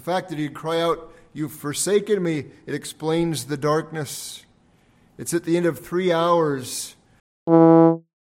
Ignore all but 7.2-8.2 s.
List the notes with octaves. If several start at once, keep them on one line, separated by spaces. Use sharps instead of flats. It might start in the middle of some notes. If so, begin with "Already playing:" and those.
E3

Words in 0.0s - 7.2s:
fact that he'd cry out, You've forsaken me, it explains the darkness. It's at the end of three hours